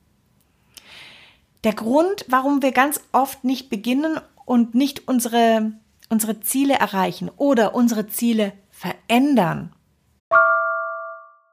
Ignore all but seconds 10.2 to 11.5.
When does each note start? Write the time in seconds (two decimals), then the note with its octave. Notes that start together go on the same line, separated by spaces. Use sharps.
10.31 E5 C#6 D6 F6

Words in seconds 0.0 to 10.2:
Der Grund, warum wir ganz oft nicht beginnen und nicht unsere unsere Ziele erreichen oder unsere Ziele verändern